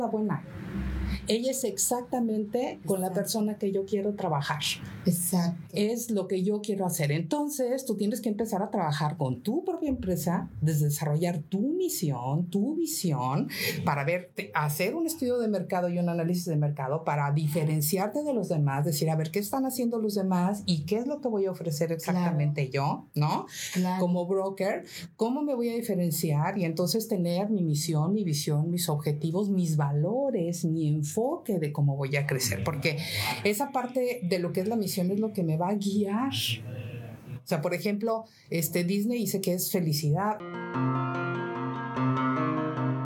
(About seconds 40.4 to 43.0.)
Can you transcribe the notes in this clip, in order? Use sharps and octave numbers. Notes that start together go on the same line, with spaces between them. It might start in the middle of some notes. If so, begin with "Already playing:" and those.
Already playing: F3
A#3
C3
F4
F3
A#3
C3
A#3
C3
C3
D#3
A#3
C3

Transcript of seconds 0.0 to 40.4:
la buena? Ella es exactamente con la persona que yo quiero trabajar. Exacto. Es lo que yo quiero hacer. Entonces, tú tienes que empezar a trabajar con tu propia empresa, desde desarrollar tu misión, tu visión, para hacer un estudio de mercado y un análisis de mercado para diferenciarte de los demás, decir, a ver, ¿qué están haciendo los demás y qué es lo que voy a ofrecer exactamente yo, ¿no? Como broker, ¿cómo me voy a diferenciar? Y entonces tener mi misión, mi visión, mis objetivos, mis valores, mi enfoque enfoque de cómo voy a crecer, porque esa parte de lo que es la misión es lo que me va a guiar. O sea, por ejemplo, este Disney dice que es felicidad.